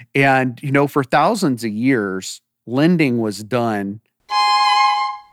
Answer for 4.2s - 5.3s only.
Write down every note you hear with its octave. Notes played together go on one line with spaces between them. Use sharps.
G#5 C6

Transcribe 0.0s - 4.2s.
And, you know, for thousands of years, lending was done